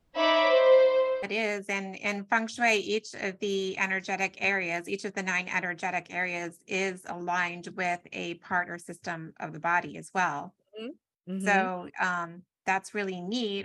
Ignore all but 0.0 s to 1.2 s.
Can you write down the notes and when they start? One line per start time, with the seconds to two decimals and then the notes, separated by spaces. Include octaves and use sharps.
0.17 D#4 C#5 E5 B5 D6
0.48 C5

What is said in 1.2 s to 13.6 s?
it is. And in feng shui, each of the energetic areas, each of the nine energetic areas is aligned with a part or system of the body as well. Mm-hmm. mm-hmm. So um, that's really neat.